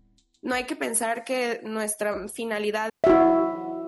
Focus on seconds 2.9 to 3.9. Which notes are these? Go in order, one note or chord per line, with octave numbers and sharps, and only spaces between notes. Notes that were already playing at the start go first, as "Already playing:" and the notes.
E4 F#4 E5